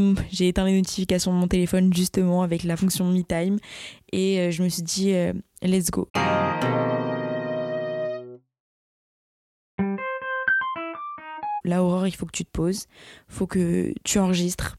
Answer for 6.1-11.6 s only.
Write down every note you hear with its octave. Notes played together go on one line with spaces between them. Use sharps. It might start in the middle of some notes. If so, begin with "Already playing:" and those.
F#2 C3 D#3 F3 G3 A#3 G#4 D#5
B2 C4 G4 A4
G3
C5
C5
G6
C6
E4
D6
D#4
G#5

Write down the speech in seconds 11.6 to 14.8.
Là, Aurore, il faut que tu te poses, faut que tu enregistres.